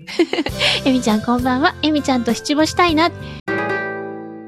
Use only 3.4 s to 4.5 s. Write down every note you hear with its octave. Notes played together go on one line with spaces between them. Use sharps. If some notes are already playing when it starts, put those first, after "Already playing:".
A2 E3 G3 G4
G#4
G4